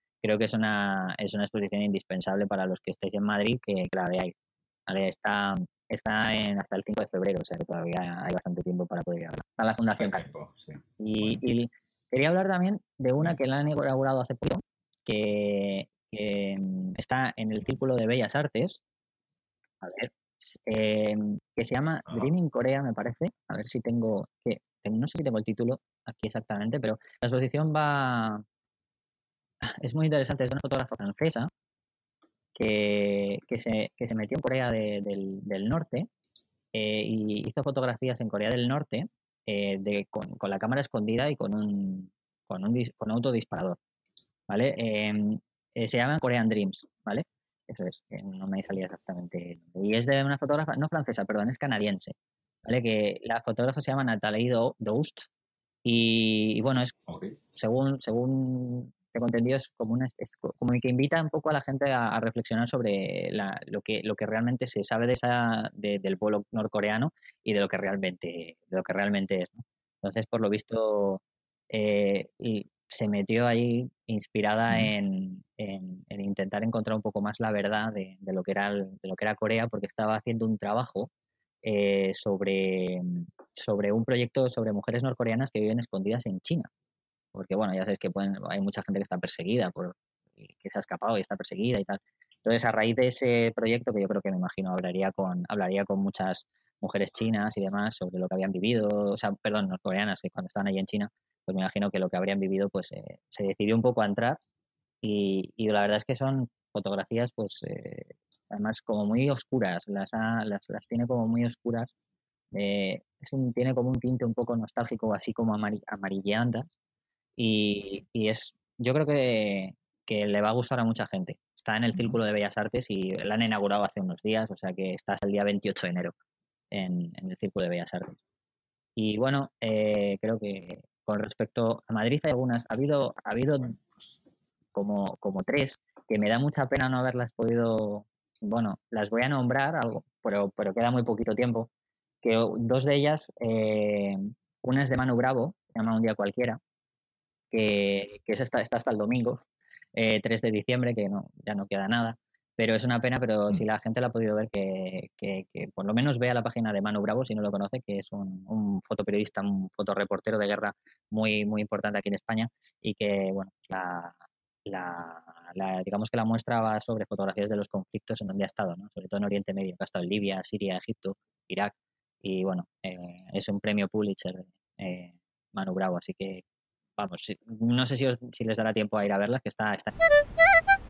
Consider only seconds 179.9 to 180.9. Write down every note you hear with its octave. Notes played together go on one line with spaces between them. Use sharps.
E5
D5
E5
G5
E5
G5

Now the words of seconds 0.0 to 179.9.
creo que es una, es una exposición indispensable para los que estéis en Madrid que, que la veáis. ¿vale? Está, está en, hasta el 5 de febrero, o sea que todavía hay bastante tiempo para poder verla. Está la Fundación Canal. Tiempo, sí. Y, y quería hablar también de una que la han inaugurado hace poco, que, que, mm, está en el Círculo de Bellas Artes, a ver, eh, que se llama Ajá. Dreaming Corea, me parece. A ver si tengo, que, no sé si tengo el título aquí exactamente, pero la exposición va, es muy interesante, es de una fotógrafa francesa que, que, se, que se metió en Corea de- del, del Norte eh, y hizo fotografías en Corea del Norte eh, de, con, con la cámara escondida y con un, con un, dis- con un autodisparador, ¿vale? Eh, eh, se llama Korean Dreams, ¿vale? Eso es, no me salía exactamente. Y es de una fotógrafa, no francesa, perdón, es canadiense, ¿vale? Que la fotógrafa se llama Natalie Do- Doust y, y bueno, es según, según tengo entendido, es como, una, es como que invita un poco a la gente a, a reflexionar sobre la- lo, que, lo que realmente se sabe de esa, de- del pueblo norcoreano y de lo que realmente, de lo que realmente es. ¿no? Entonces, por lo visto, eh, y se metió ahí inspirada en, en- en intentar encontrar un poco más la verdad de, de lo, que era el- de lo que era Corea, porque estaba haciendo un trabajo eh, sobre, sobre un proyecto sobre mujeres norcoreanas que viven escondidas en China porque bueno, ya sabéis que hay mucha gente que está perseguida, por, que se ha escapado y está perseguida y tal. Entonces, a raíz de ese proyecto, que yo creo que me imagino hablaría con, hablaría con muchas mujeres chinas y demás sobre lo que habían vivido, o sea, perdón, norcoreanas, que cuando estaban allí en China, pues me imagino que lo que habrían vivido, pues eh, se decidió un poco a entrar y, y la verdad es que son fotografías, pues, eh, además como muy oscuras, las, las, las tiene como muy oscuras Eh, un, tiene como un tinte un poco nostálgico, así como amarilleandas. Y, y es, yo creo que, que le va a gustar a mucha gente. Está en el Círculo de Bellas Artes y la han inaugurado hace unos días, o sea que está hasta el día 28 de enero en, el Círculo de Bellas Artes. Y bueno, eh, creo que con respecto a Madrid hay algunas, ha habido, ha habido como, como tres que me da mucha pena no haberlas podido, bueno, las voy a nombrar, algo, pero, pero queda muy poquito tiempo, que dos de ellas, eh, una es de Manu Bravo, se llama Un Día Cualquiera, que, que es está hasta el domingo, 3 eh, de diciembre, que no, ya no queda nada. Pero es una pena, pero mm. si la gente la ha podido ver, que, que, por lo menos vea la página de Manu Bravo, si no lo conoce, que es un, un fotoperiodista, un fotoreportero de guerra muy, muy importante aquí en España y que, bueno, la, la, digamos que la muestra va sobre fotografías de los conflictos en donde ha estado, ¿no? sobre todo en Oriente Medio, que ha estado en Libia, Siria, Egipto, Irak, y bueno, eh, es un premio Pulitzer, eh, Manu Bravo, así que vamos, no sé si, si, les dará tiempo a ir a verlas, que está, está